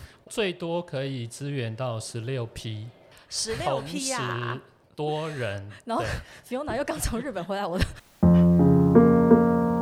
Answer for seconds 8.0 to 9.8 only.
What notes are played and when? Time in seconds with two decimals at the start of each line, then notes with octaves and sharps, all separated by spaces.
8.23 F2
8.59 C#3
8.95 A#3
9.31 A#3